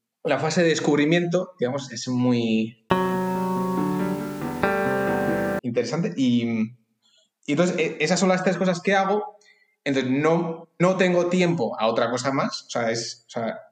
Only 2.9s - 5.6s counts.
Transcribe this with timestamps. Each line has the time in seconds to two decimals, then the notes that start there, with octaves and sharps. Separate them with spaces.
2.91 C3 F#3
3.13 C3
3.34 G3
3.56 C3
3.77 D3
3.99 G3
4.20 G3
4.42 E2
4.63 G3 A3
4.85 C3
5.07 E2
5.28 E3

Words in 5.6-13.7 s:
interesante. Y, y, entonces, e, esas son las tres cosas que hago. Entonces, no, no tengo tiempo a otra cosa más. O sea, es, o sea